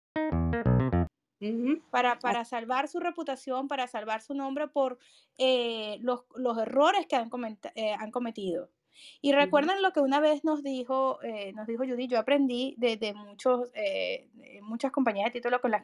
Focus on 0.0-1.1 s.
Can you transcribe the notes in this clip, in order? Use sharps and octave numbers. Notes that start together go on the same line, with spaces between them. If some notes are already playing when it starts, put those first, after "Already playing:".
D#4
E2
A#3
B1
C3
F2